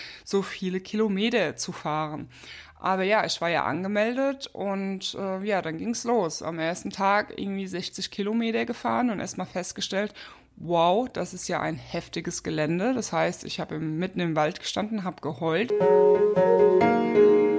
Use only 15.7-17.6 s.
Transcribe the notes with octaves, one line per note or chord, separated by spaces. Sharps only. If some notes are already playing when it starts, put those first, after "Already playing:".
Already playing: G#3
F#3 G#4
G#3
F#3 C#5
A#4
G#3 G#4
F#4
A#3 D#4
G#3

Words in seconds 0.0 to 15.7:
so viele Kilometer zu fahren. Aber ja, ich war ja angemeldet und äh, ja, dann ging's los. Am ersten Tag irgendwie 60 Kilometer gefahren und erstmal festgestellt, wow, das ist ja ein heftiges Gelände. Das heißt, ich habe mitten im Wald gestanden, habe geheult.